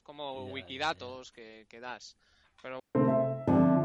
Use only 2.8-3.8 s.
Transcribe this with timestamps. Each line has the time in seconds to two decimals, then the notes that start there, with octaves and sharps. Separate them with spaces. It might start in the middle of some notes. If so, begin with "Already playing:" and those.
2.95 C3 A3 C4
3.08 E5
3.47 D3 F3 C4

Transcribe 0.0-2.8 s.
como ya, Wikidatos que, que das. Pero